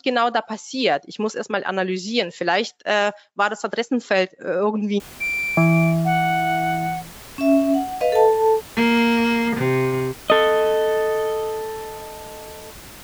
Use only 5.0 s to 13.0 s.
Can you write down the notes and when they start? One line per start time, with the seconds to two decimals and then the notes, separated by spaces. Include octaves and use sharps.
5.20 D7
5.57 E3
6.05 F#5
7.38 C#4 E5
7.74 F#5
8.01 B4 D#5 F5
8.12 A4 A5
8.77 A#3
9.56 C3
10.30 A4 D#5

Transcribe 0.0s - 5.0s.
genau da passiert? Ich muss erstmal analysieren. Vielleicht äh, war das Adressenfeld äh, irgendwie